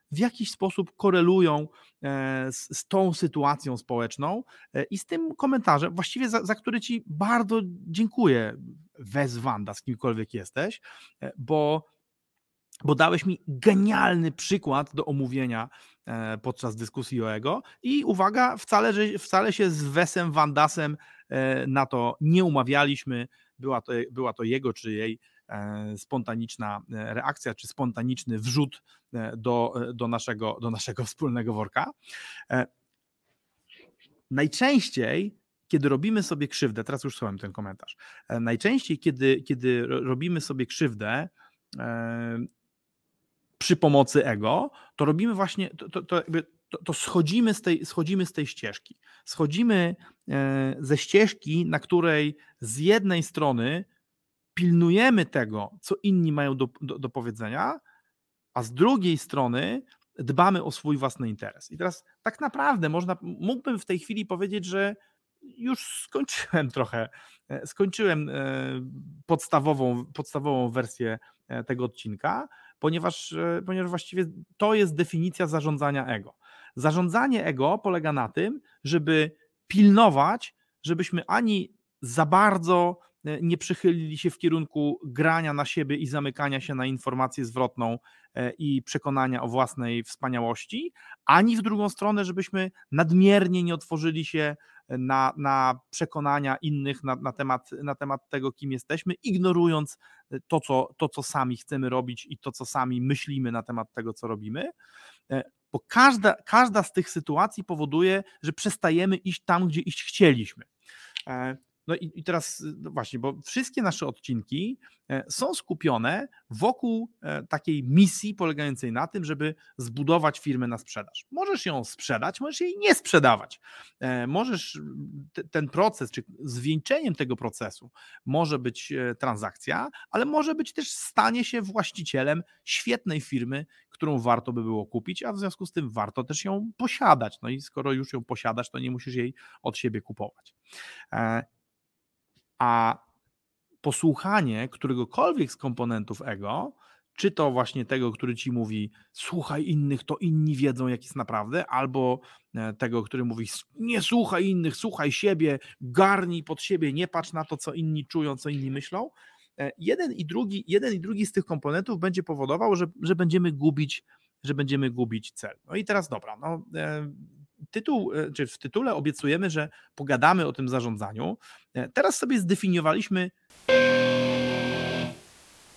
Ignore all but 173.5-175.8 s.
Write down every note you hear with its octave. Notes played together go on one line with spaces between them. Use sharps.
E2 B2 C5